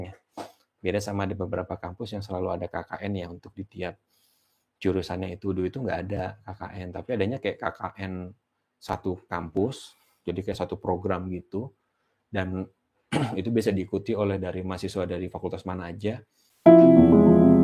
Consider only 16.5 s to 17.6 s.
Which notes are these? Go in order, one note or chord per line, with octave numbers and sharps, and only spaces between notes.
F3 E4
C3
E2
G#3
F3
C3